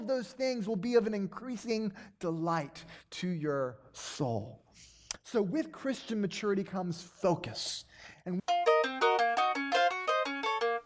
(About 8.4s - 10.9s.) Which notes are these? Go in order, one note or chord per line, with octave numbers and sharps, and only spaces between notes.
F4
A#4 D#5
C4
F#4 A#4 D#5
A#3
D#4 F#4
C#4
F4 C5 F5
F#4
C5 D#5
C#4
A4 C#5
A#3